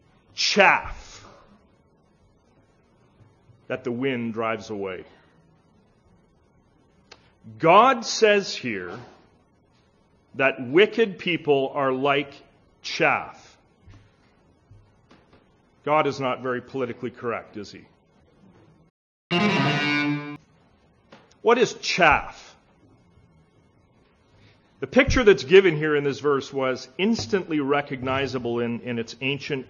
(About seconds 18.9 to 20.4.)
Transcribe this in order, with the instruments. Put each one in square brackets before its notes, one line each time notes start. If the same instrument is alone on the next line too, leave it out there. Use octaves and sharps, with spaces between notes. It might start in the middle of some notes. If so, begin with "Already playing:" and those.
[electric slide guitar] F3
G#3
G3
C#3
D3